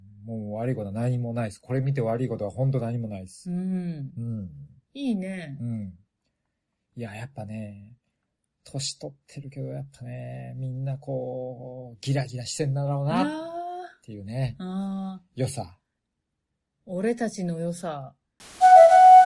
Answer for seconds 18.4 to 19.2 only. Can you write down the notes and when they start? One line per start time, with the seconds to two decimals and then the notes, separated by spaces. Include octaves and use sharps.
18.61 F#5
18.76 E5
18.90 F#5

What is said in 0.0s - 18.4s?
もう悪いことは何もないです。これ見て悪いことは本当何もないです。うん。いいね。うん。いや、やっぱね、年取ってるけど、やっぱね、みんなこう、ギラギラしてんだろうな、っあていうね、あ、ああ、良さ。俺たちの良さ